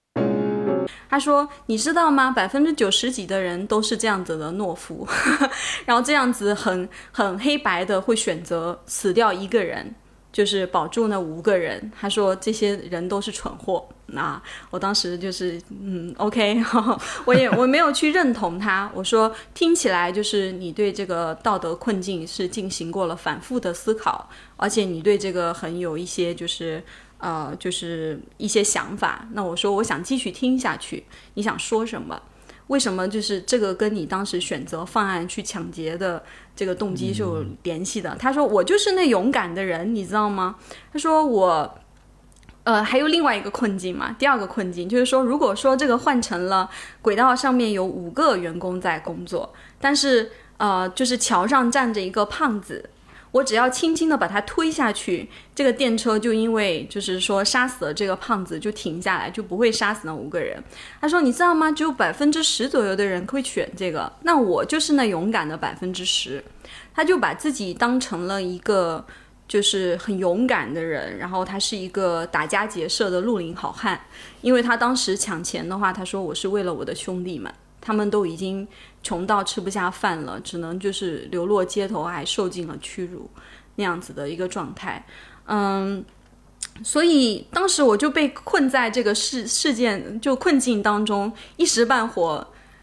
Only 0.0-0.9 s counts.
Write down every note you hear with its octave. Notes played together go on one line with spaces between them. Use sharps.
C2 A#2 G#3 C#4
C3 F#3 C#4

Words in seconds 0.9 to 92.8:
他说：“你知道吗？百分之九十几的人都是这样子的懦夫，然后这样子很很黑白的会选择死掉一个人，就是保住那五个人。他说这些人都是蠢货。那我当时就是嗯，OK，我也我没有去认同他。我说听起来就是你对这个道德困境是进行过了反复的思考，而且你对这个很有一些就是。呃，就是一些想法。那我说，我想继续听下去。你想说什么？为什么就是这个跟你当时选择犯案去抢劫的这个动机是有联系的？他说我就是那勇敢的人，你知道吗？他说我。呃，还有另外一个困境嘛，第二个困境就是说，如果说这个换成了轨道上面有五个员工在工作，但是呃，就是桥上站着一个胖子，我只要轻轻的把他推下去，这个电车就因为就是说杀死了这个胖子就停下来，就不会杀死那五个人。他说：“你知道吗？只有百分之十左右的人会选这个，那我就是那勇敢的百分之十。”他就把自己当成了一个就是很勇敢的人，然后他是一个打家劫舍的绿林好汉，因为他当时抢钱的话，他说我是为了我的兄弟们。他们都已经穷到吃不下饭了，只能就是流落街头，还受尽了屈辱，那样子的一个状态。嗯，所以当时我就被困在这个事事件就困境当中，一时半会